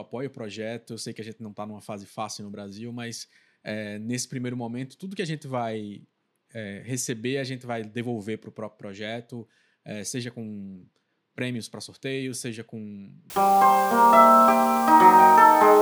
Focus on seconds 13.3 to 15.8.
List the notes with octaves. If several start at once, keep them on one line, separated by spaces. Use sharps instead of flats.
G3
C5
A#3
E5
G4
D#4
F#3
G5
A4
G#3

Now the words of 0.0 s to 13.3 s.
apoie o projeto. Eu sei que a gente não está numa fase fácil no Brasil, mas é, nesse primeiro momento, tudo que a gente vai é, receber, a gente vai devolver para o próprio projeto, é, seja com prêmios para sorteio, seja com